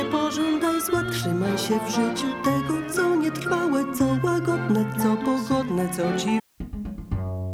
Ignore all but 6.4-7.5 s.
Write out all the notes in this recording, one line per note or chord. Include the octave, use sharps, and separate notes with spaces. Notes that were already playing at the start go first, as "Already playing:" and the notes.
B3
G#3
F#3
F3
F#2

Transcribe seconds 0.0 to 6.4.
pożądaj. Zła Trzymaj się w życiu tego, co nietrwałe Co łagodne, co pogodne, co ci